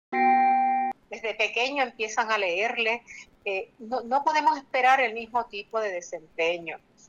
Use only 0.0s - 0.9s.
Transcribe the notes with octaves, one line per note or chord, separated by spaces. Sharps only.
B3 F#4 G5 A#6 C7 D7